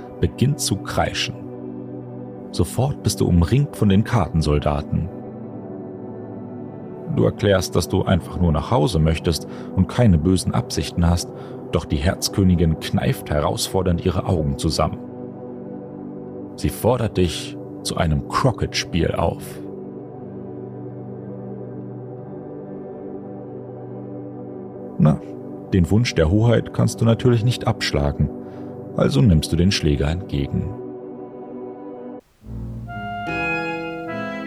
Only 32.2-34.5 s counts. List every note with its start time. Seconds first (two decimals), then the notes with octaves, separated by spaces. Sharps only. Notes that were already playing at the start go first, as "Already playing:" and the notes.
32.42 F1 A#1
32.89 G#2 F5
33.27 C#2 C#3 E3 G3 G#5
34.06 A#2 G#3 C4 E4